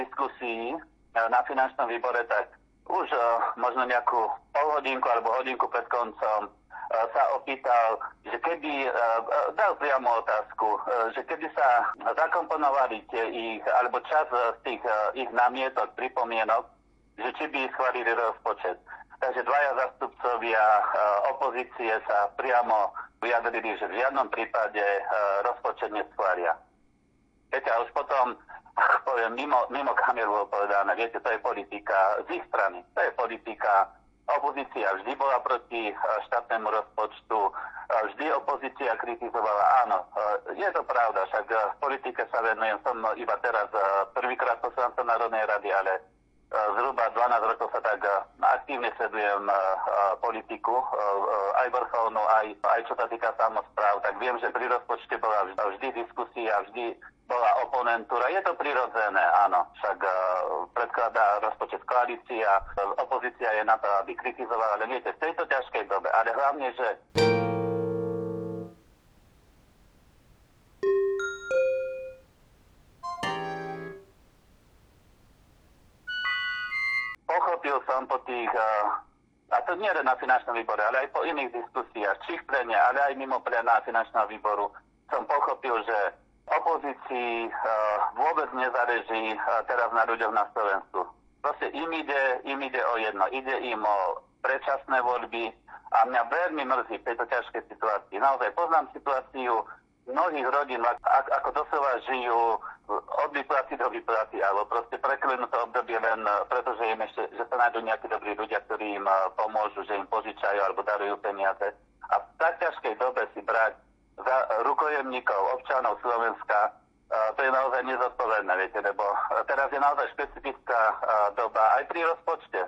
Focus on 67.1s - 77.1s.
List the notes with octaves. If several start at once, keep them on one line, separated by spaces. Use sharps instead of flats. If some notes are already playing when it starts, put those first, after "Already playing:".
A2 F3 A#3 A#4 C5 G5
G4
F6
C5
F5 C6
E3 C#4 G4 G#4 D5 G5 A#5 C6
F#6
C#6 D#6 B6
C7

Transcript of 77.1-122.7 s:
pochopil som po tých, uh, a to nie len na finančnom výbore, ale aj po iných diskusiách, či v plene, ale aj mimo plena finančného výboru, som pochopil, že opozícii uh, vôbec nezareží uh, teraz na ľuďoch na Slovensku. Proste im ide, im ide o jedno. Ide im o predčasné voľby, a mňa veľmi mrzí v tejto ťažkej situácii. Naozaj poznám situáciu mnohých rodín, ako doslova žijú od vyplaty do vyplaty, alebo proste preklenú to obdobie len preto, že, im ešte, že sa nájdú nejakí dobrí ľudia, ktorí im pomôžu, že im požičajú alebo darujú peniaze. A v tak ťažkej dobe si brať za rukojemníkov občanov Slovenska, to je naozaj nezodpovedné, viete, lebo teraz je naozaj špecifická doba aj pri rozpočte.